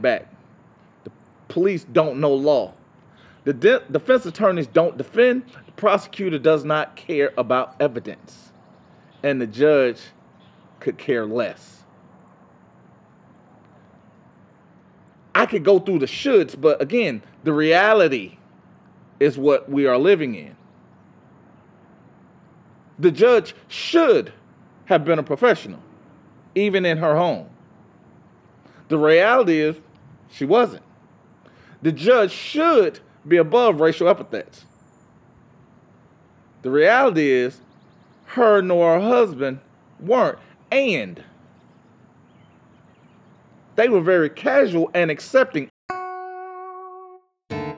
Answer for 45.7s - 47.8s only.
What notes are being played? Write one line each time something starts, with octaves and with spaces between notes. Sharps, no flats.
F#4
D#2 D3 A3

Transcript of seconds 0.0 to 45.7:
back. The police don't know law. The de- defense attorneys don't defend. The prosecutor does not care about evidence. And the judge could care less. I could go through the shoulds, but again, the reality is what we are living in. The judge should have been a professional, even in her home. The reality is, she wasn't. The judge should be above racial epithets. The reality is, her nor her husband weren't. And they were very casual and accepting